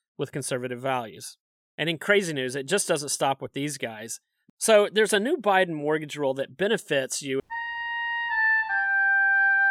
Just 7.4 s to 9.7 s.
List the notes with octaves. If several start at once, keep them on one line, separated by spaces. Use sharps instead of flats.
A#5
A5
A5
G5